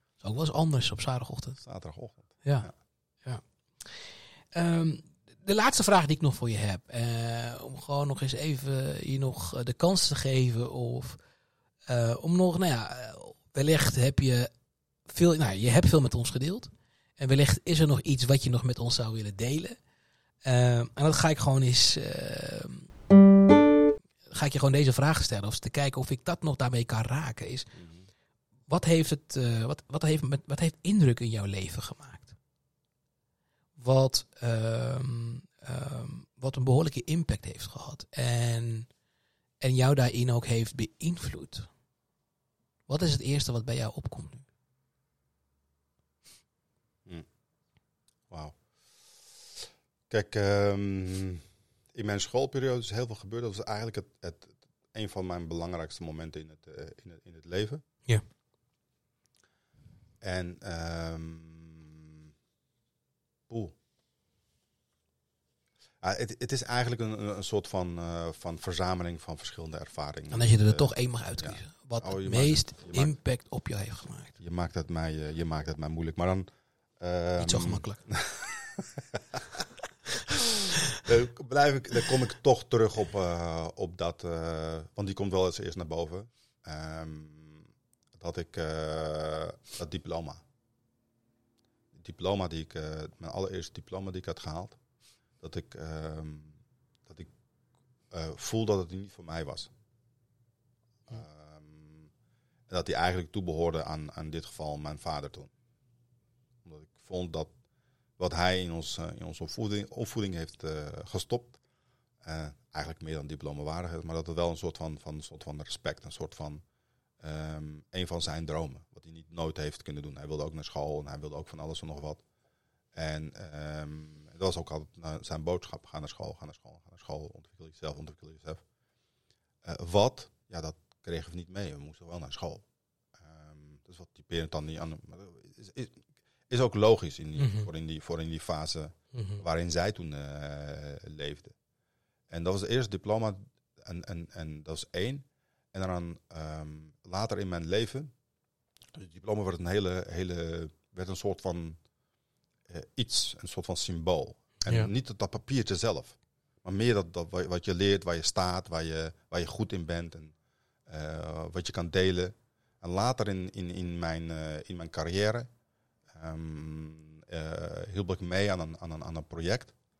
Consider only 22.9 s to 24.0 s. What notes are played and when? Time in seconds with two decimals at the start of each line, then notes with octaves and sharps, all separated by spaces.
23.10 G3
23.49 D4 A4